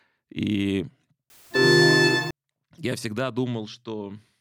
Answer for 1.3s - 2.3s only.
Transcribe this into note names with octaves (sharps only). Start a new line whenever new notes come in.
C3 D#3 D#4 F4 A5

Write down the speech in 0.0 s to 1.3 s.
И